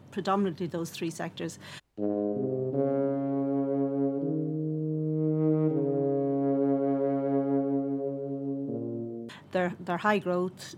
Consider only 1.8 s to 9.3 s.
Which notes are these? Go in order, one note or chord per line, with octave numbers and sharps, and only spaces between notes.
G#2
C3
C#3
D#3
C#3
A#2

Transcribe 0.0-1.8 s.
predominantly those three sectors.